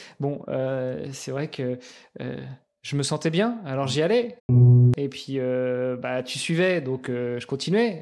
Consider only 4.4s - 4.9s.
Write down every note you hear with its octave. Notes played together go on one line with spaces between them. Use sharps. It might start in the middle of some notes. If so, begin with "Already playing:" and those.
B2